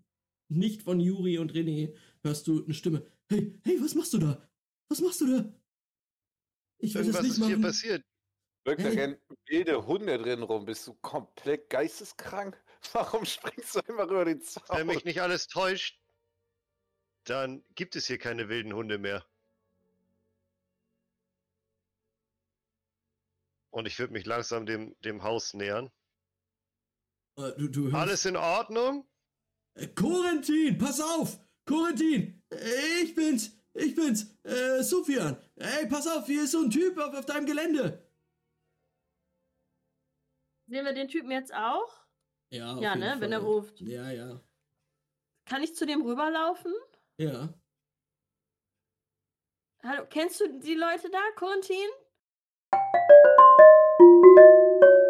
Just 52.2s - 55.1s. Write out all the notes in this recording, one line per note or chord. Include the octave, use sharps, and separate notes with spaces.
G5
F5
D5
C5
C6
D#5
F4
F#4
D#5
C#5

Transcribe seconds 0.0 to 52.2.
nicht von Juri und René, hörst du eine Stimme. Hey, hey, was machst du da? Was machst du da? Ich will das Irgendwas nicht ist hier machen. passiert. Birk, da Hey. rennen wilde Hunde drin rum. Bist du komplett geisteskrank? Warum springst du immer über den Zaun? Wenn mich nicht alles täuscht, dann gibt es hier keine wilden Hunde mehr. Und ich würde mich langsam dem, dem Haus nähern. Äh, Du, du Alles in Ordnung? Äh, Corentin, pass auf! Corentin, äh, ich bin's, ich bin's, äh, Sufjan. Ey, pass auf, hier ist so ein Typ auf, auf deinem Gelände. Sehen wir den Typen jetzt auch? Ja, auf ja, jeden ne? Wenn er Fall. ruft. Ja, ja, Kann ich zu dem rüberlaufen? ja. Hallo, kennst du die Leute da, Corentin?